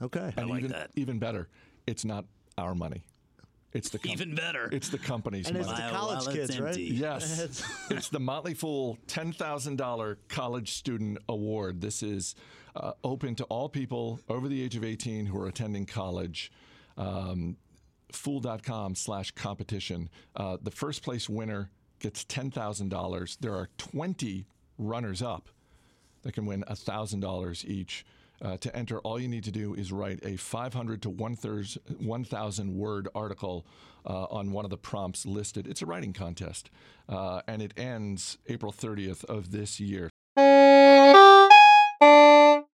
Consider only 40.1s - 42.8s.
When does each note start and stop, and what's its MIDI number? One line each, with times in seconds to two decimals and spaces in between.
40.38 41.11 61
41.14 41.44 67
41.51 41.86 80
42.02 42.54 62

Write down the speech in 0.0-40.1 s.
Okay. And I like even, that. Even better, it's not our money. It's the com- even better. It's the company's and money. it's the college kids, right? Yes, it's the Motley Fool ten thousand dollar college student award. This is uh, open to all people over the age of eighteen who are attending college. Um, fool.com slash competition. Uh, the first place winner gets $10,000. There are 20 runners up that can win $1,000 each. Uh, to enter, all you need to do is write a 500 to 1,000 word article uh, on one of the prompts listed. It's a writing contest, uh, and it ends April 30th of this year.